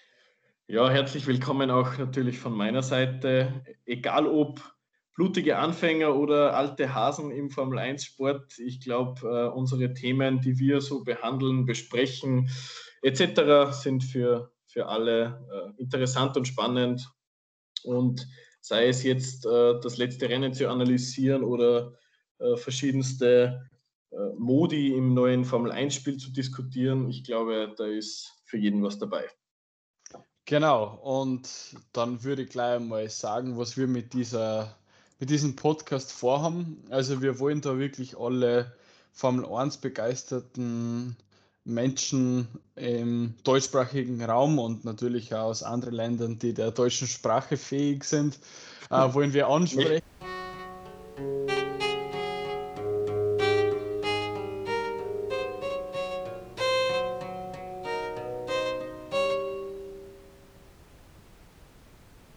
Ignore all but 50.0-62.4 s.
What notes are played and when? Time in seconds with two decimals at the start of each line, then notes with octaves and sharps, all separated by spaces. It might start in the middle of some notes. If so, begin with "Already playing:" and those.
50.21 F#3 F#4
50.53 F#3
50.85 A3
51.17 C#3
51.48 A3 G4
51.80 F#3 G#4
52.12 F#3 G#4
52.45 F#3
52.76 G#2
53.07 G#2
53.39 G#2 G4
53.71 G#2
54.03 G#2 G#4
54.35 G3
54.66 G3 A#4
54.98 G#2
55.30 B3 C5
55.62 F#3 C#5
55.93 F#3 C#5
56.25 A#2
56.57 A#2 C5
56.89 F#3
57.21 F#3
57.54 F#3
57.85 D#4 A#4
58.16 B2
58.48 D#4 C5
58.80 D#4
59.11 G3 C#5